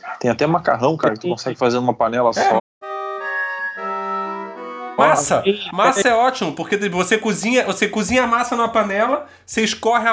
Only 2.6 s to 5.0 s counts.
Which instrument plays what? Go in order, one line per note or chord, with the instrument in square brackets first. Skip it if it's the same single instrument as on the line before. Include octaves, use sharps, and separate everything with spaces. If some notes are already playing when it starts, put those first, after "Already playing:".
[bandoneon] G4 D#5
[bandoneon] C#5 A#5 [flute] G#6
[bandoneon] G3 A#4 E5 [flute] E6
[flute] E4
[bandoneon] B3 F#4
[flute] F#5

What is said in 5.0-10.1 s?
massa. Massa é ótimo, porque você cozinha, você cozinha a massa numa panela, você escorre a